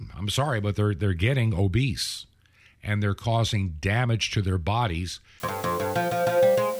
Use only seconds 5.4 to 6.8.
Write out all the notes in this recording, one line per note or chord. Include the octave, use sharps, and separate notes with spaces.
F2
G2
F2
G2
F3
F3
F3
G3
G#3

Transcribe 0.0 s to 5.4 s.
I'm sorry, but they're they're getting obese, and they're causing damage to their bodies.